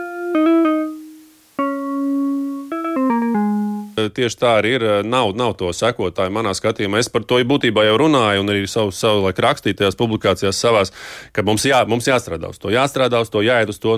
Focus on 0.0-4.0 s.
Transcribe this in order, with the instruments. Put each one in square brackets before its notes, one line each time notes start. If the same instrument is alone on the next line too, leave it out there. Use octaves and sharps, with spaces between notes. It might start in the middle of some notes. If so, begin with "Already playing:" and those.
Already playing: [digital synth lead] F4
D#4
E4
D#4
C#4
E4
E4
C4
A#3
A#3
G#3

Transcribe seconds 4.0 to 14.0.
tieši tā arī ir. Nav, nav to sekotāju manā skatījumā. Es par to būtībā jau runāju un arī savu, savu laiku rakstītajās publikācijās savās, ka mums, jā, mums jāstrādā uz to. Jāstrādā uz to, jāiet uz to.